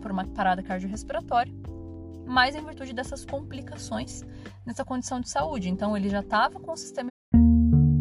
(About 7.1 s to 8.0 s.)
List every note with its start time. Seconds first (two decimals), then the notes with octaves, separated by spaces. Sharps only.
7.34 D#2 A#3
7.73 D3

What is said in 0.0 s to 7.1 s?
por uma parada cardiorrespiratória, mas em virtude dessas complicações nessa condição de saúde. Então ele já estava com o sistema